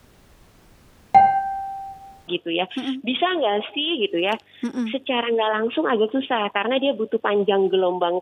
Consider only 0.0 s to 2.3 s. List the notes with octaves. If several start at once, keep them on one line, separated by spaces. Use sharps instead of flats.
G5